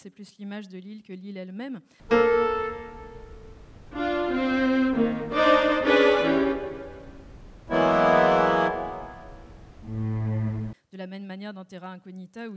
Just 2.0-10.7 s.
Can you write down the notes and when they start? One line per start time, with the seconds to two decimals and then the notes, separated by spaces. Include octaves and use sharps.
2.11 A#3 A4
3.95 D4 F4
4.31 C4
4.94 D#3 A#3
5.32 D4 D#4 C5 D5 D#5
5.83 C#4 D4 G#4 B4 D5
6.22 E3 C#4 G4
7.70 E3 F#3 G#3 A#3 B3 E4
9.84 A2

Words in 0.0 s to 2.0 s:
c'est plus l'image de l'île que l'île elle-même.